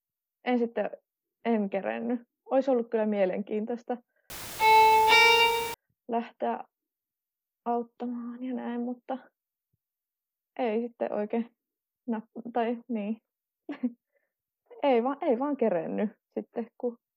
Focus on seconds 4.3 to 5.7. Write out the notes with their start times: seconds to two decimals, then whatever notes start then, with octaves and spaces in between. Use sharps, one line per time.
4.60 A4
5.08 A#4